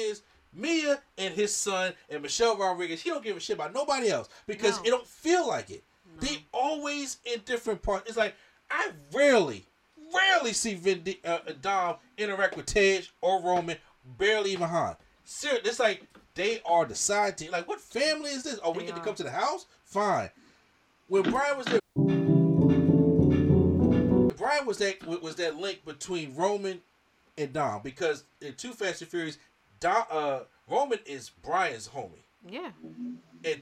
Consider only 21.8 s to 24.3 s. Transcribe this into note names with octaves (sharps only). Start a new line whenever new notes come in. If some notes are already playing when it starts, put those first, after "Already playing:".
C#3 E3 G3
C#3 E3 G3
F2 C#3 E3 A3 D4
F2 C#3 E3 A3 D4
F1 F2 D3 F#3
F1 F2 D3 F#3
A#1 A2 F#3 B3
A2 F#3 B3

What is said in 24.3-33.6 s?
Brian was that was that link between Roman and Dom because in Two Fast and Furious, Dom, uh, Roman is Brian's homie. Yeah. And